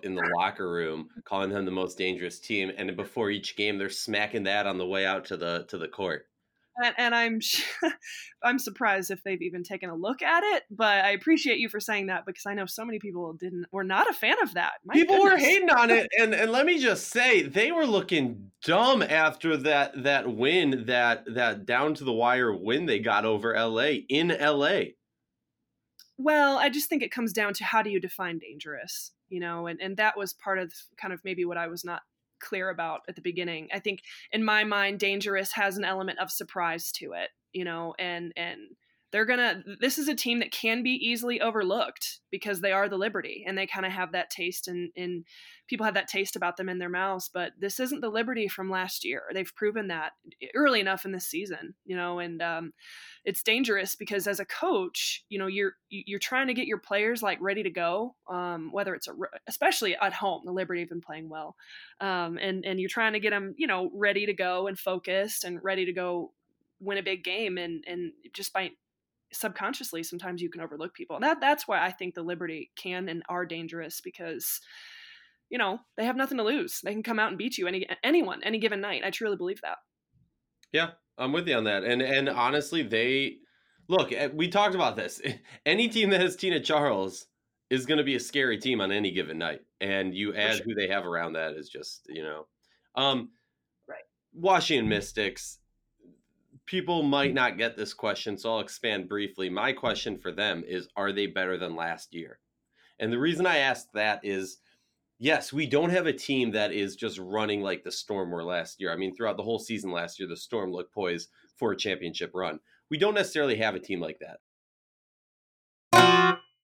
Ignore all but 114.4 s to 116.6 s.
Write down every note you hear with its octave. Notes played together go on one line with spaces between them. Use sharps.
F3 F4 F#4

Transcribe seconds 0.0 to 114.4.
in the locker room, calling them the most dangerous team. And before each game, they're smacking that on the way out to the to the court and, and I'm I'm surprised if they've even taken a look at it. But I appreciate you for saying that because I know so many people didn't were not a fan of that. My people goodness. were hating on it, and and let me just say they were looking dumb after that that win that that down to the wire win they got over LA in LA. Well, I just think it comes down to how do you define dangerous, you know, and and that was part of kind of maybe what I was not clear about at the beginning. I think in my mind, dangerous has an element of surprise to it, you know, and and they're gonna this is a team that can be easily overlooked because they are the liberty and they kind of have that taste and and people have that taste about them in their mouths but this isn't the liberty from last year. They've proven that early enough in this season you know and um, it's dangerous because as a coach you know you're you're trying to get your players like ready to go um, whether it's a especially at home the liberty have been playing well um, and and you're trying to get them you know ready to go and focused and ready to go win a big game and and just by subconsciously sometimes you can overlook people. And that that's why I think the Liberty can and are dangerous because you know, they have nothing to lose. They can come out and beat you any anyone any given night. I truly believe that. Yeah, I'm with you on that. And and honestly, they look, eh, we talked about this. Any team that has Tina Charles is going to be a scary team on any given night. And you add sure. who they have around that is just, you know. Um right. Washington Mystics people might not get this question, so I'll expand briefly. My question for them is Are they better than last year? And the reason I asked that is yes, we don't have a team that is just running like the Storm were last year. I mean, throughout the whole season last year, the Storm looked poised for a championship run. We don't necessarily have a team like that.